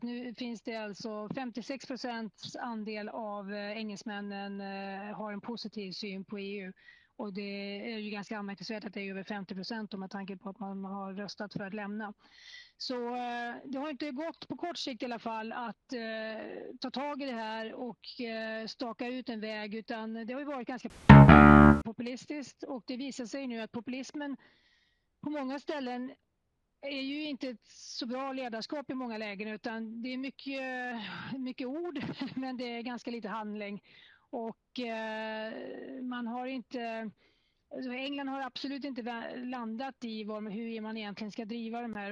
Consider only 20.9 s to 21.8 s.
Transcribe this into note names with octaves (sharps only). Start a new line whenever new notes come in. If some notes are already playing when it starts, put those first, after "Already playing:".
C#2
D2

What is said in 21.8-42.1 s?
populistiskt och det visar sig nu att populismen på många ställen är ju inte ett så bra ledarskap i många lägen utan det är mycket, mycket ord men det är ganska lite handling. Och eh, man har inte Alltså, England har absolut inte landat i var, hur man egentligen ska driva de här